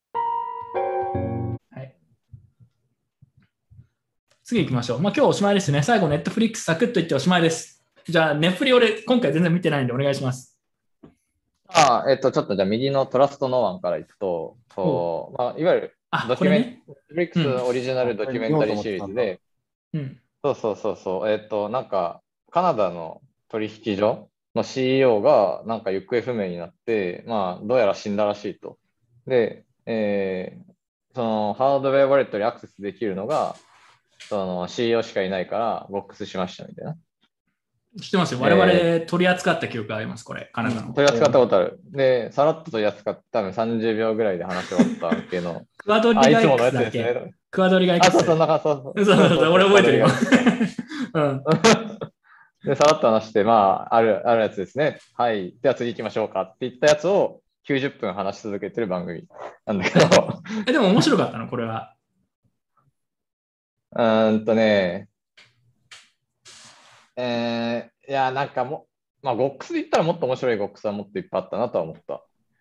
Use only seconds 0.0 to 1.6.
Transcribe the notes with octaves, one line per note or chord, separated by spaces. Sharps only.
A#4 A#5 B5
F#4 A#4 C5 C#5 G5
F#2 A#2 C#5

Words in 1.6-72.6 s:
はい。次行きましょう。まあ今日おしまいですね。最後、ネットフリックスサクッと言っておしまいです。じゃあ、ネッフリ俺今回全然見てないんでお願いします。ああ、えっと、ちょっとじゃあ右のトラストノーワンからいくと、こうまあ、いわゆるあ、ドキュメンね。ト、フリックスオリジナルドキュメンタリーシリーズで、うん。そうそうそうそう、えっと、なんか、カナダの取引所の CEO が、なんか行方不明になって、まあ、どうやら死んだらしいと。で、えーそのハードウェアウォレットにアクセスできるのが、その CEO しかいないから、ボックスしましたみたいな。知ってますよ。我々取り扱った記憶があります、これ、カナダの。取り扱ったことある。で、さらっと取り扱って、多分30秒ぐらいで話し終わったけど、 クワドリあ、いガつものや X だっけね。クワドリガあ、X。そうそう、なんかそうそう。そうそうそう、俺覚えてるよ。うん。で、さらっと話して、まあ、ある、あるやつですね。はい。では次行きましょうかって言ったやつを90分話し続けてる番組 なんだけど、え、でも面白かったの、これは。うーんとね、えー、いや、なんかもう、まあ、ゴックスで言ったらもっと面白いゴックスはもっといっぱいあったなとは思った。